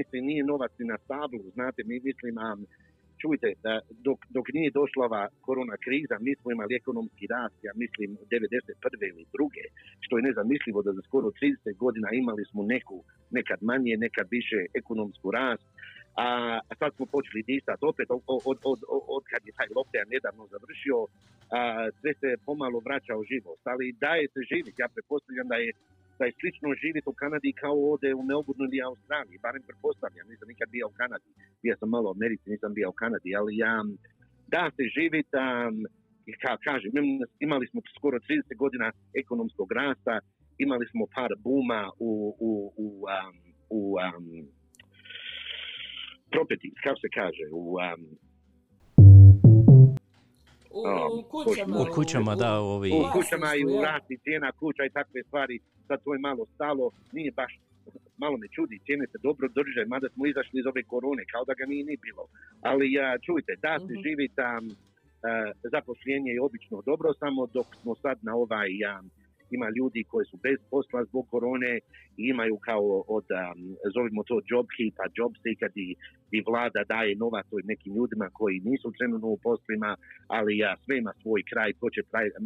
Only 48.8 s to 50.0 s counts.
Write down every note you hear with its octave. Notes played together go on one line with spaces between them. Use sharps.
G2
A2
C3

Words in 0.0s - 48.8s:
mislim nije novac ni na stablu, znate, mi mislim, čujte, da dok, dok nije došla ova korona kriza, mi smo imali ekonomski rast, ja mislim, 91. ili druge, što je nezamislivo da za skoro 30 godina imali smo neku, nekad manje, nekad više ekonomsku rast, a, sad smo počeli disati opet od, od, od, od, kad je taj lockdown nedavno završio, a, sve se pomalo vraća u živost, ali daje se živjeti, ja pretpostavljam da je da je slično živjeti u Kanadi kao ovdje u Melbourneu ili Australiji, barem pretpostavljam, nisam nikad bio u Kanadi, bio sam malo u Americi, nisam bio u Kanadi, ali ja, da se živjeti, um, kao kažem, im- imali smo skoro 30 godina ekonomskog rasta, imali smo par buma u, u, u, um, u um, kako se kaže, u, um,